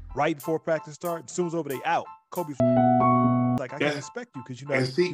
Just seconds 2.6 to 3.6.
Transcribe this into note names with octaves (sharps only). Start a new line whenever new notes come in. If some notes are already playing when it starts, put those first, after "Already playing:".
Already playing: B2 E5
B2 F#5
B2 C#6
B2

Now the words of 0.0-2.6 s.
right before practice start. As soon as over they out. Kobe's